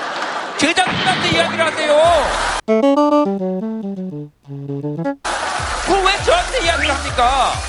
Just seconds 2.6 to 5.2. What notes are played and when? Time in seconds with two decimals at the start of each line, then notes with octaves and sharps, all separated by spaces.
2.68 A3
2.82 C#4
2.96 D4
3.11 D4
3.25 G3
3.39 F#3
3.61 A3
3.82 G3
3.96 F#3
4.11 D3
4.47 C#3
4.68 C#3
4.82 D3
4.97 E3
5.04 C#4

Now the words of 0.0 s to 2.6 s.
제작진한테 이야기를 한대요.